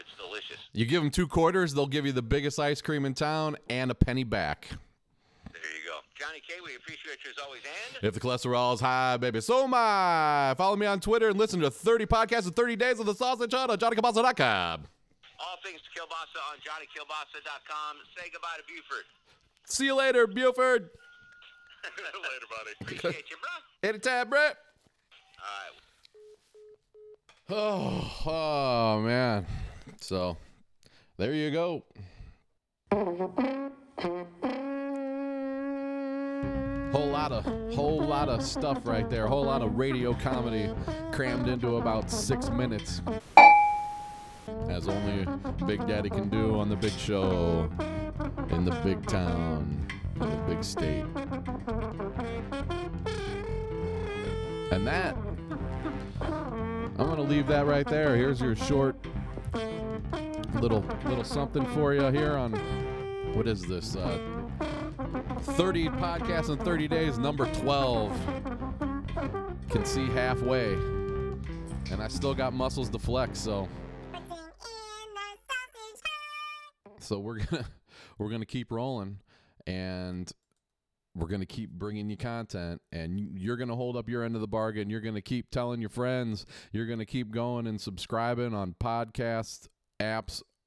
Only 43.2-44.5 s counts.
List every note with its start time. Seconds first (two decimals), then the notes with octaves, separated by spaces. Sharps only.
43.37 G#5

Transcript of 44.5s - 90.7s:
as only Big Daddy can do on the big show in the big town, in the big state. And that I'm gonna leave that right there. Here's your short little little something for you here on what is this? Uh, 30 podcasts in 30 days, number 12. Can see halfway, and I still got muscles to flex. So, so we're gonna we're gonna keep rolling, and we're going to keep bringing you content and you're going to hold up your end of the bargain. You're going to keep telling your friends. You're going to keep going and subscribing on podcast apps